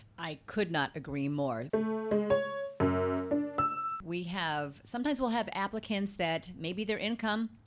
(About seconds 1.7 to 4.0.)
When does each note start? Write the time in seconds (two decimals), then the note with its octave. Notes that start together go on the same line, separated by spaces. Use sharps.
1.73 A3
2.11 G#3
2.30 C#5
2.80 F#2
3.31 D4
3.58 E6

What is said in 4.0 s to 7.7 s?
We have sometimes we'll have applicants that maybe their income